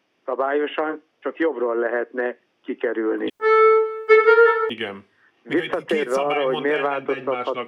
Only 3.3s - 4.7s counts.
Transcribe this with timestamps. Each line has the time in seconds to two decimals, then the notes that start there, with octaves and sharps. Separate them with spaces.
3.43 A4
4.09 A4
4.28 A#4
4.45 A4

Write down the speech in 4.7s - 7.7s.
Igen. Visszatérve arra, hogy miért változtathat...